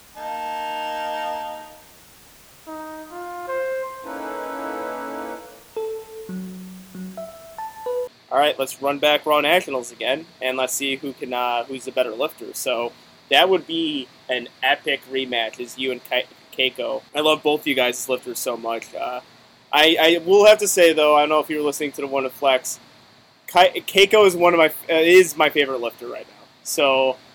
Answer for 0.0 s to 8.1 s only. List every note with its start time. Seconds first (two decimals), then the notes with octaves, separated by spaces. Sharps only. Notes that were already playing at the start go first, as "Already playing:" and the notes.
0.16 A#3 D#4 A5
2.67 D#4
3.10 F4
3.48 C5
4.04 A#3 C#4 D#4 E4 A4 B4
5.77 A4
6.29 F#3
6.95 F#3
7.17 E5
7.58 A5
7.86 B4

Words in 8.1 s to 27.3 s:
all right, let's run back Raw Nationals again, and let's see who can uh, who's the better lifter. So that would be an epic rematch. Is you and Cayco? I love both of you guys' as lifters so much. Uh, I, I will have to say though, I don't know if you're listening to the one of Flex. Cayco is one of my uh, is my favorite lifter right now. So